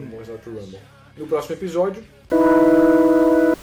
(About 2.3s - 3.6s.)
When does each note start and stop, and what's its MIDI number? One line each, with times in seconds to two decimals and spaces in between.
2.32 3.53 63
2.32 3.53 64
2.32 3.53 71